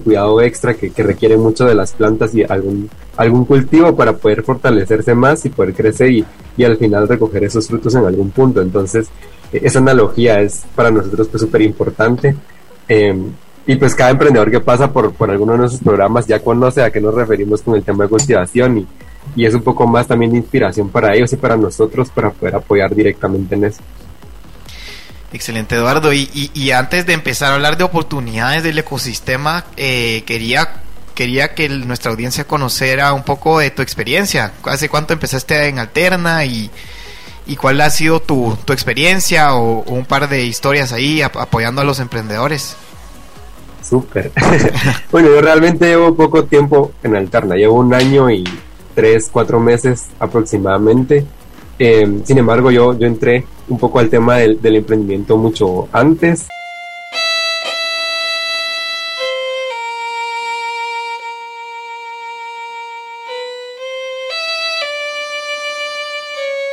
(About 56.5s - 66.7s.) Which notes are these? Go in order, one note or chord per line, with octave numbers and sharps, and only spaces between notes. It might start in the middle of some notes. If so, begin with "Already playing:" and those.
Already playing: F5
E5
E5
C5
A#4
A#4
B4
C5
E5
D5
C#5